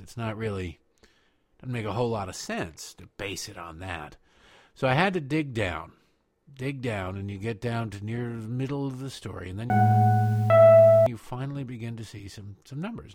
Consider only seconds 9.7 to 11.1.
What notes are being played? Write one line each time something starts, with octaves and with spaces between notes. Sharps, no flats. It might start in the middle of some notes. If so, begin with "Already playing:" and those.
Already playing: A2 G#3 F#5
E5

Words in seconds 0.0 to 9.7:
It's not really, doesn't make a whole lot of sense to base it on that. So I had to dig down, dig down, and you get down to near the middle of the story, and then